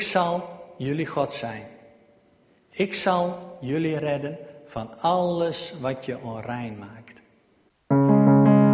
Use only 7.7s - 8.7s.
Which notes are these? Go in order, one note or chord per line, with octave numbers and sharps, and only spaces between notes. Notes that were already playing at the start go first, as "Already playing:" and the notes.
C#3
G#3
C#3
G#3